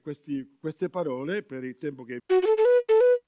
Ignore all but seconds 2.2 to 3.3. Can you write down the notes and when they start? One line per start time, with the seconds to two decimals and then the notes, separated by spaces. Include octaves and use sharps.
2.30 F#4
2.42 F#4
2.47 A4
2.58 A4
2.65 B4
2.89 A4
3.01 B4